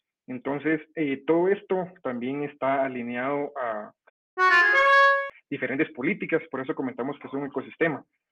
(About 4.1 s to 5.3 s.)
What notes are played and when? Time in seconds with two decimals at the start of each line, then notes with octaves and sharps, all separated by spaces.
4.39 F#4
4.50 F4
4.62 G#4
4.74 C#5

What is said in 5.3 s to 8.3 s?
diferentes políticas, por eso comentamos que es un ecosistema,